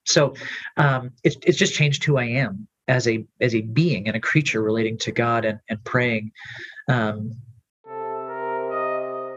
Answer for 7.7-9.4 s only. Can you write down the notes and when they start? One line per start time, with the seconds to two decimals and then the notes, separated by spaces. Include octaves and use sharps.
7.87 C3 A4
8.28 A#4
8.71 D#5